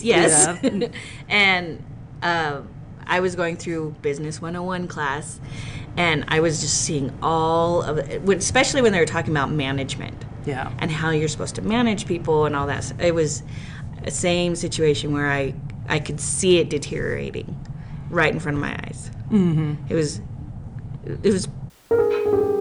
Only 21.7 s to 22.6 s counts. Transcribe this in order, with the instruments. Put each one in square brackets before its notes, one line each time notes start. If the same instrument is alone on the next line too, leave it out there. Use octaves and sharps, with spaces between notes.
[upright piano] A#4
G#4
G#4
G4
G#4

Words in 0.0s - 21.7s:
Yes. Yeah. and uh, I was going through Business 101 class, and I was just seeing all of it, when- especially when they were talking about management Yeah. and how you're supposed to manage people and all that. It was a same situation where I I could see it deteriorating right in front of my eyes. Mm-hmm. It was it was